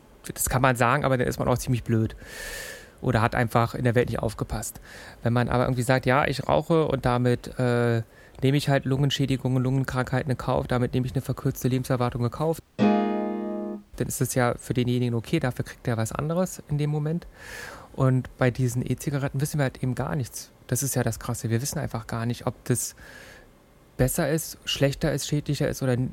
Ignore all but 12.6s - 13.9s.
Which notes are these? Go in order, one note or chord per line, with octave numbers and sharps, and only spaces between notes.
G#3 A#3 B3 D#4 F4 G#4